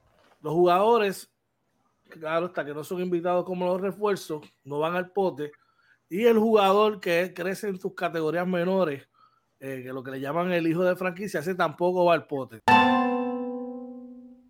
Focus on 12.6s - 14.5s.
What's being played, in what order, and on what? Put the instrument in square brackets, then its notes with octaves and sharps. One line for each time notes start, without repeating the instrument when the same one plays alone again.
[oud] B3 C4 [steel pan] A5